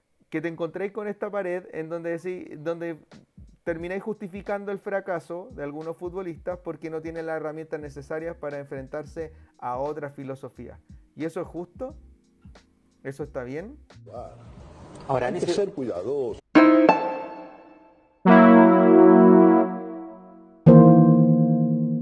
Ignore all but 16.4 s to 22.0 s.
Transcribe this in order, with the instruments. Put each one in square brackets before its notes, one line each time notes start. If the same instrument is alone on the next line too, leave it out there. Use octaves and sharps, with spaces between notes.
[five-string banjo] D#4 E4 C5
A5
[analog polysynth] F#3 A#3 E4
[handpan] D#3 E3 A#3 C5